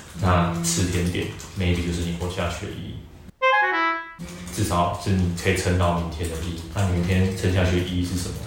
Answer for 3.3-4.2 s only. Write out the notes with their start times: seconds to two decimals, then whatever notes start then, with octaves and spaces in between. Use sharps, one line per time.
3.42 C5
3.53 G#5
3.63 F#4
3.73 E4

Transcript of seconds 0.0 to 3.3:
那吃甜点，maybe 就是你活下去的意义，